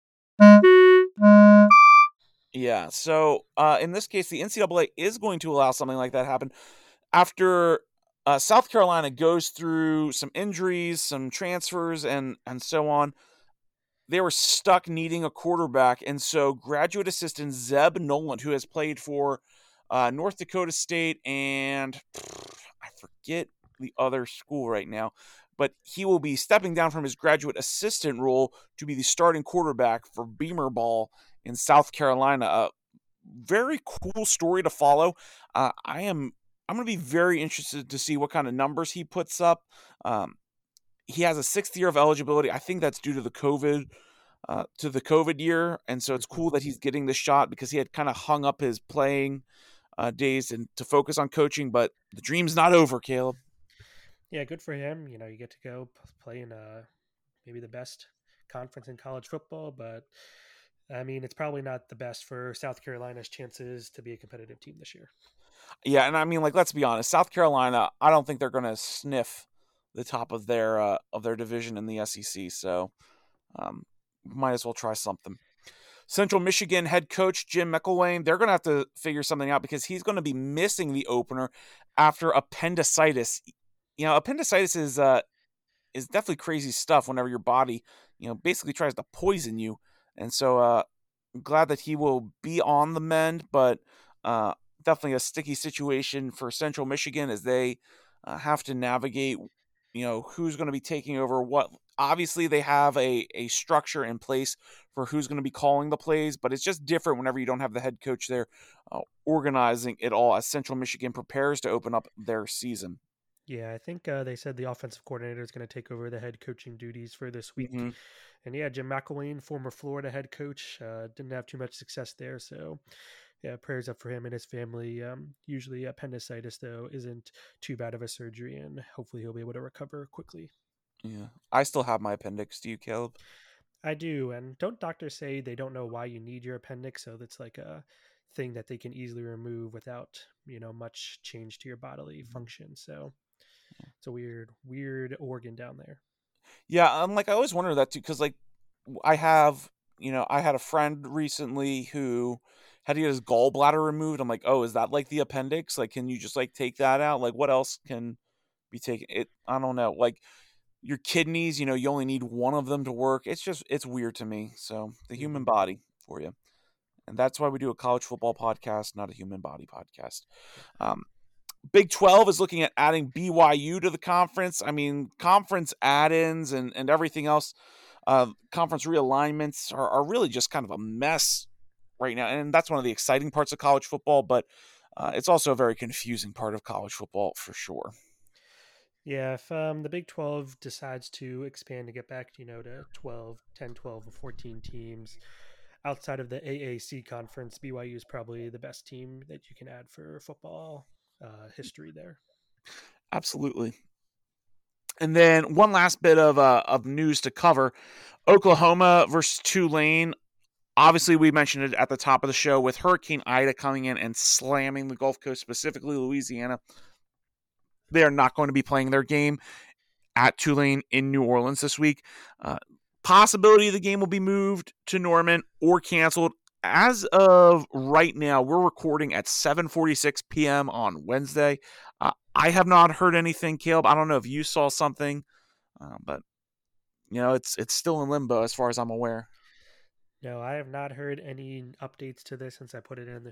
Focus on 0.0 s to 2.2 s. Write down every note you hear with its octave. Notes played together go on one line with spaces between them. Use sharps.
G#3
F#4
G#3
D6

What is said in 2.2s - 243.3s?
Yeah, so uh, in this case, the NCAA is going to allow something like that happen after uh, South Carolina goes through some injuries, some transfers, and and so on. They were stuck needing a quarterback, and so graduate assistant Zeb Noland, who has played for uh, North Dakota State and I forget the other school right now, but he will be stepping down from his graduate assistant role to be the starting quarterback for Beamer Ball in South Carolina. A very cool story to follow. Uh, I am I'm going to be very interested to see what kind of numbers he puts up. Um, he has a sixth year of eligibility. I think that's due to the COVID. Uh, to the COVID year, and so it's cool that he's getting the shot because he had kind of hung up his playing uh, days and to focus on coaching. But the dream's not over, Caleb. Yeah, good for him. You know, you get to go play in uh, maybe the best conference in college football, but I mean, it's probably not the best for South Carolina's chances to be a competitive team this year. Yeah, and I mean, like, let's be honest, South Carolina. I don't think they're going to sniff the top of their uh, of their division in the SEC. So, um, might as well try something. Central Michigan head coach Jim McElwain, they're going to have to figure something out because he's going to be missing the opener after appendicitis. You know, appendicitis is uh, is definitely crazy stuff whenever your body, you know, basically tries to poison you. And so uh, glad that he will be on the mend, but uh, definitely a sticky situation for Central Michigan as they uh, have to navigate, you know, who's going to be taking over what obviously they have a, a structure in place for who's going to be calling the plays, but it's just different whenever you don't have the head coach there uh, organizing it all as Central Michigan prepares to open up their season. Yeah, I think uh, they said the offensive coordinator is going to take over the head coaching duties for this week. Mm-hmm. And yeah, Jim McElwain, former Florida head coach, uh, didn't have too much success there. So yeah, prayers up for him and his family. Um, usually appendicitis, though, isn't too bad of a surgery, and hopefully he'll be able to recover quickly. Yeah. I still have my appendix. Do you, Caleb? I do. And don't doctors say they don't know why you need your appendix? So that's like a thing that they can easily remove without, you know, much change to your bodily mm-hmm. function. So it's a weird, weird organ down there. Yeah. I'm like, I always wonder that too. Cause like I have, you know, I had a friend recently who had to get his gallbladder removed. I'm like, oh, is that like the appendix? Like, can you just like take that out? Like, what else can be taken? It, I don't know. Like, your kidneys, you know, you only need one of them to work. It's just it's weird to me. So the human mm-hmm. body for you. And that's why we do a college football podcast, not a human body podcast. Um, Big 12 is looking at adding BYU to the conference. I mean, conference add ins and, and everything else, uh, conference realignments are, are really just kind of a mess right now. And that's one of the exciting parts of college football, but uh, it's also a very confusing part of college football for sure. Yeah, if um, the Big 12 decides to expand to get back, you know, to 12, 10, 12, or 14 teams outside of the AAC conference, BYU is probably the best team that you can add for football uh, history there. Absolutely. And then one last bit of uh, of news to cover: Oklahoma versus Tulane. Obviously, we mentioned it at the top of the show with Hurricane Ida coming in and slamming the Gulf Coast, specifically Louisiana. They are not going to be playing their game at Tulane in New Orleans this week. Uh, possibility the game will be moved to Norman or canceled. As of right now, we're recording at 7:46 p.m. on Wednesday. Uh, I have not heard anything, Caleb. I don't know if you saw something, uh, but you know it's it's still in limbo as far as I'm aware. No, I have not heard any updates to this since I put it in the